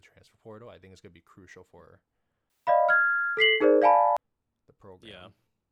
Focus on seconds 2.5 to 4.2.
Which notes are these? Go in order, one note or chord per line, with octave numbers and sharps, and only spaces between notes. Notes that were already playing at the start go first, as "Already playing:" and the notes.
D5 D#5 F5 B5
F6 G#6
A4 B6 C7 F#7
D#4 G#4 A#4 C5 D5
D5 F5 G#5 A5 B5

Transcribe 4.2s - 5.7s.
the program. Yeah.